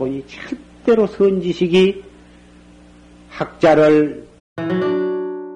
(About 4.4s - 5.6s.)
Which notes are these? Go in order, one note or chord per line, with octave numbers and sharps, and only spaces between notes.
E3
F#3
D4